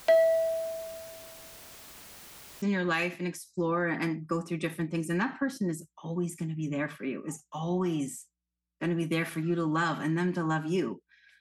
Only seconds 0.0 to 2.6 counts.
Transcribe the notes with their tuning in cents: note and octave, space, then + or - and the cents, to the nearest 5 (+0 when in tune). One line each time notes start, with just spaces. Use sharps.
E5 -15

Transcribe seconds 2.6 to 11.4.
in your life and explore and go through different things, and that person is always going to be there for you, is always going to be there for you to love and them to love you.